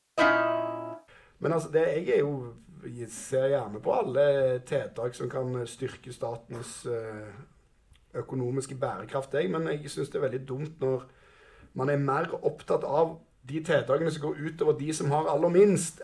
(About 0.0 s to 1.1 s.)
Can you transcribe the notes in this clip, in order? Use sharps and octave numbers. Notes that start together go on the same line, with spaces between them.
A#2 C#4 D#4 E4 D#5